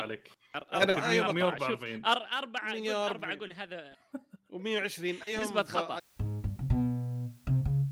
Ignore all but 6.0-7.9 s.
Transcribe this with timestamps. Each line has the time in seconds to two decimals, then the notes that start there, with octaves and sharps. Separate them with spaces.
6.19 G#2
6.44 G2
6.59 C3
6.70 B2
7.47 C3
7.65 C#3